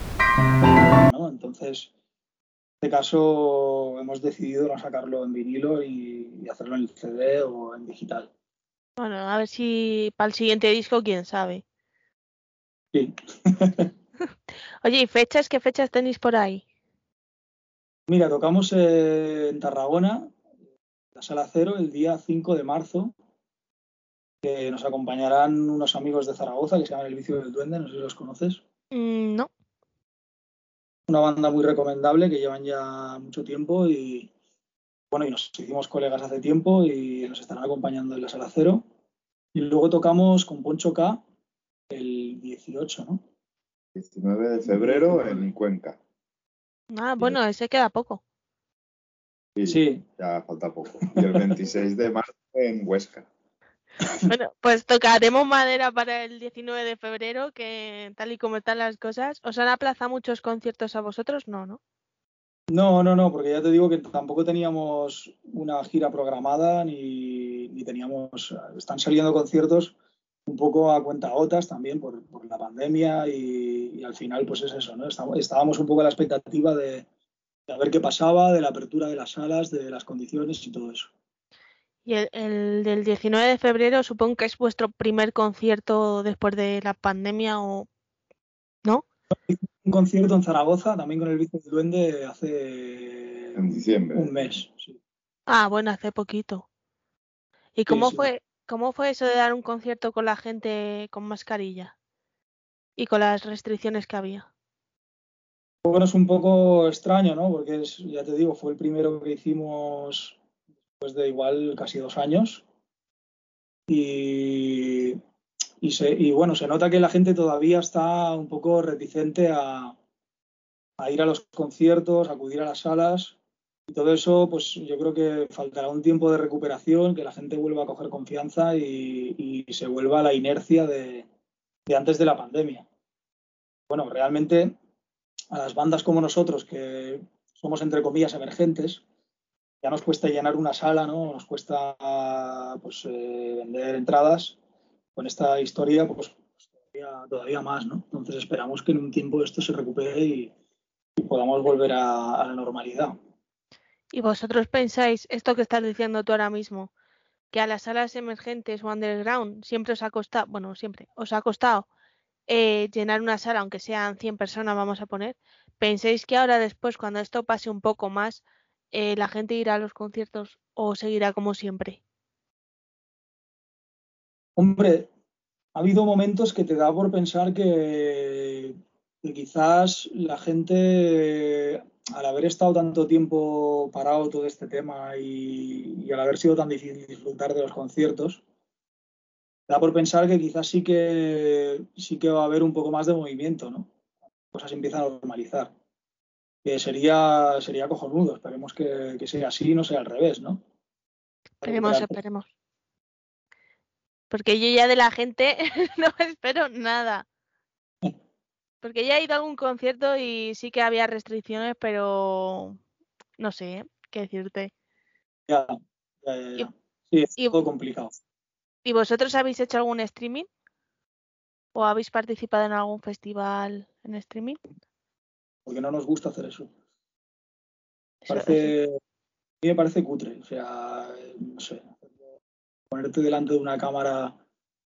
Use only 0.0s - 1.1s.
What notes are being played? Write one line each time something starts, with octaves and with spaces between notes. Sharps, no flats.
C6 D6 G6 A#6 B6 D7
C3
F2 C4 G4 A5 B5 F7
G1 B2 E3 E5 B6
A#1 C3 C4 E5 C#6 A6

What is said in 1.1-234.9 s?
¿no? Entonces, en este caso hemos decidido no sacarlo en vinilo y, y hacerlo en el CD o en digital. Bueno, a ver si para el siguiente disco, quién sabe. Sí. Oye, ¿y fechas? ¿Qué fechas tenéis por ahí? Mira, tocamos eh, en Tarragona, la Sala Cero, el día 5 de marzo, que nos acompañarán unos amigos de Zaragoza que se llaman El Vicio del Duende, no sé si los conoces. Mm, no. Una banda muy recomendable que llevan ya mucho tiempo y, bueno, y nos hicimos colegas hace tiempo y nos estarán acompañando en la Sala Cero. Y luego tocamos con Poncho K el 18, ¿no? 19 de febrero en Cuenca. Ah, bueno, ese queda poco. Sí, Sí. ya falta poco. Y el 26 de marzo en Huesca. Bueno, pues tocaremos madera para el 19 de febrero, que tal y como están las cosas. ¿Os han aplazado muchos conciertos a vosotros? No, ¿no? No, no, no, porque ya te digo que tampoco teníamos una gira programada ni, ni teníamos. Están saliendo conciertos un poco a cuentagotas también por, por la pandemia y, al final, pues es eso, ¿no? Estábamos, estábamos un poco a la expectativa de, de a ver qué pasaba, de la apertura de las salas, de las condiciones y todo eso. Y el, el del 19 de febrero supongo que es vuestro primer concierto después de la pandemia o... ¿No? Un concierto en Zaragoza, también con el Vicio del Duende, hace En diciembre. un mes. sí. Ah, bueno, hace poquito. ¿Y cómo sí. fue cómo fue eso de dar un concierto con la gente con mascarilla? Y con las restricciones que había. Bueno, es un poco extraño, ¿no? Porque es, ya te digo, fue el primero que hicimos de igual casi dos años. Y, y, bueno, se nota que la gente todavía está un poco reticente a, ir a los conciertos, a acudir a las salas. Y todo eso, pues yo creo que faltará un tiempo de recuperación, que la gente vuelva a coger confianza y, y se vuelva a la inercia de, de antes de la pandemia. Bueno, realmente a las bandas como nosotros, que somos entre comillas emergentes, ya nos cuesta llenar una sala, ¿no? Nos cuesta pues, eh, vender entradas. Con esta historia, pues, pues todavía, todavía, más, ¿no? Entonces esperamos que en un tiempo esto se recupere y, podamos volver a, a, la normalidad. ¿Y vosotros pensáis esto que estás diciendo tú ahora mismo? Que a las salas emergentes o underground siempre os ha costado, bueno, siempre, os ha costado eh, llenar una sala, aunque sean 100 personas, vamos a poner. ¿Pensáis que ahora después, cuando esto pase un poco más, eh, la gente irá a los conciertos o seguirá como siempre? Hombre, ha habido momentos que te da por pensar que, quizás la gente, al haber estado tanto tiempo parado todo este tema y, y al haber sido tan difícil disfrutar de los conciertos, da por pensar que quizás sí que sí que va a haber un poco más de movimiento, ¿no? Cosas empiezan a normalizar. Que sería, sería cojonudo. Esperemos que, que sea así y no sea al revés, ¿no? Esperemos, esperemos. Porque yo ya de la gente no espero nada. Porque ya he ido a algún concierto y sí que había restricciones, pero no sé ¿eh? qué decirte. Ya, ya, ya, ya. Sí, es y- todo complicado. ¿Y vosotros habéis hecho algún streaming? ¿O habéis participado en algún festival en streaming? Porque no nos gusta hacer eso. Parece, a mí me parece cutre. O sea, no sé. Ponerte delante de una cámara,